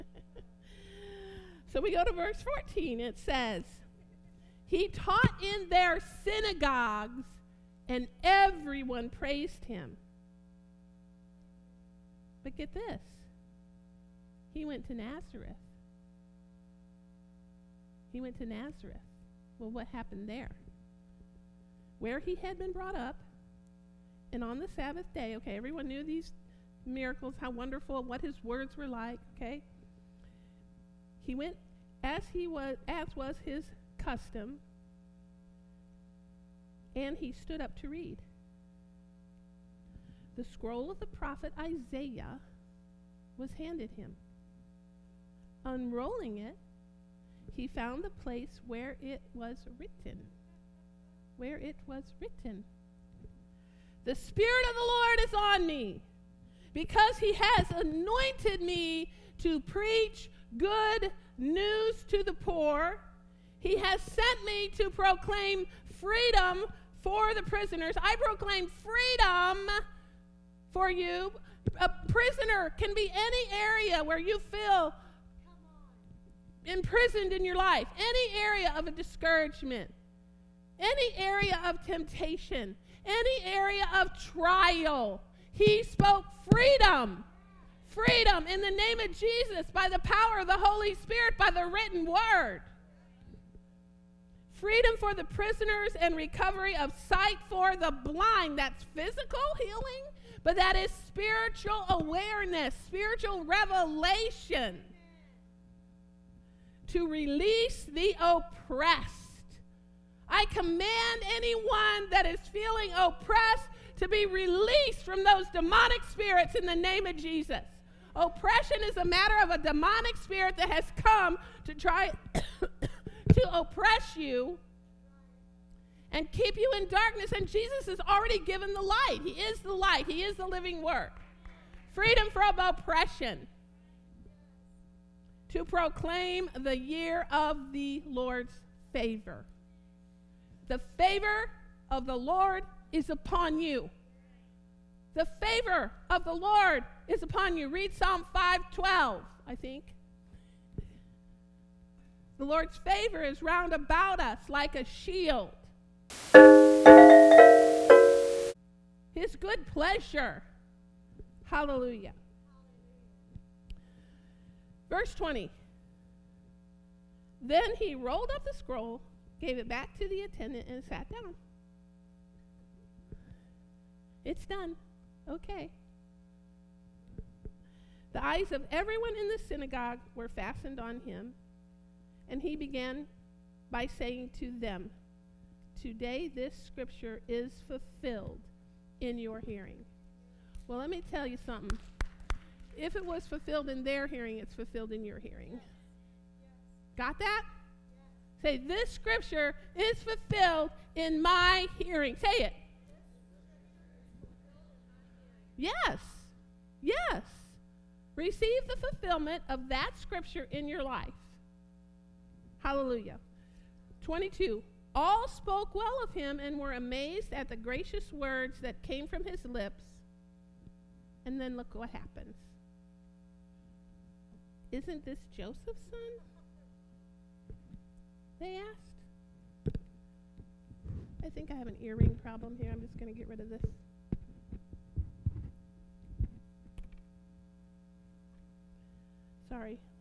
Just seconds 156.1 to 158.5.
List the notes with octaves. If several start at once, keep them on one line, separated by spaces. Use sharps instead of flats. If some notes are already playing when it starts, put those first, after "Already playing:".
D#4 G#4 C5 D#5
D#4 G#4 C5 E5
F5
E5
E5
F#4 A#4 C#5 F5
F#4 A#4 C#5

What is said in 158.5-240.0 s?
His good pleasure. Hallelujah. Verse 20. Then he rolled up the scroll, gave it back to the attendant, and sat down. It's done. Okay. The eyes of everyone in the synagogue were fastened on him, and he began by saying to them, Today this scripture is fulfilled in your hearing. Well, let me tell you something. If it was fulfilled in their hearing, it's fulfilled in your hearing. Got that? Say, this scripture is fulfilled in my hearing. Say it. Yes. Yes. Receive the fulfillment of that scripture in your life. Hallelujah. 22. All spoke well of him and were amazed at the gracious words that came from his lips. And then look what happens. Isn't this Joseph's son? They asked. I think I have an earring problem here. I'm just going to get rid of this. Sorry,